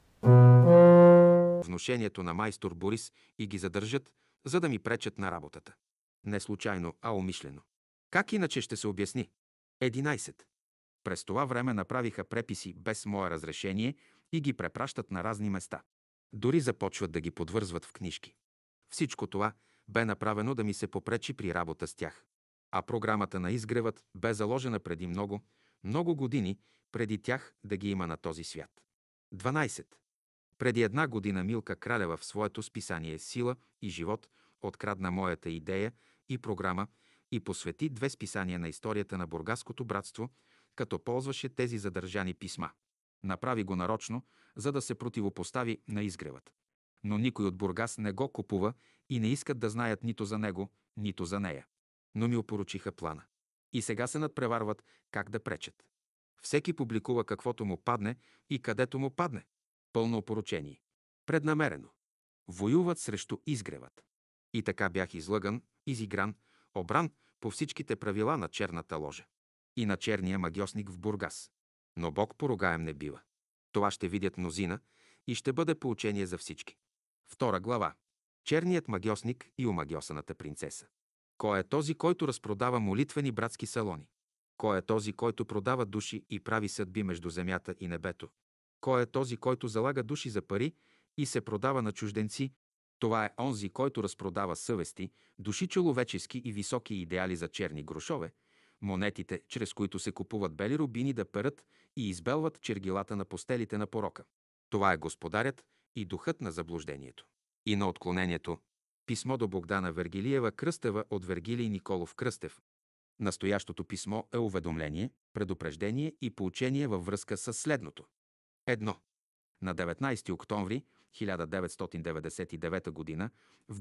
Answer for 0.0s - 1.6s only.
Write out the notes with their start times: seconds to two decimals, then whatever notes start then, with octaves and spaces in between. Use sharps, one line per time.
0.25 B2
0.66 F3